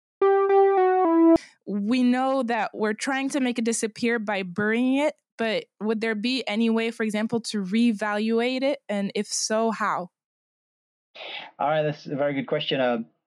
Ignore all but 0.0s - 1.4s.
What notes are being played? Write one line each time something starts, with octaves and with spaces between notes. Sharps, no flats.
G4
G4
F#4
E4